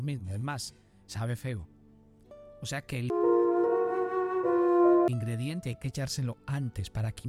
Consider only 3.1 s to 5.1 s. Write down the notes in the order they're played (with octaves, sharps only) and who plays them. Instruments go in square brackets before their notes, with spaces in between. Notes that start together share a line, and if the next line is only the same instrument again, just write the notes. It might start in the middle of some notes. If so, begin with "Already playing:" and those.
Already playing: [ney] F4 [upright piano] G#4
[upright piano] A#4
[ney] F#4 [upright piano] A#4
[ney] F4 [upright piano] B4
[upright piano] D#5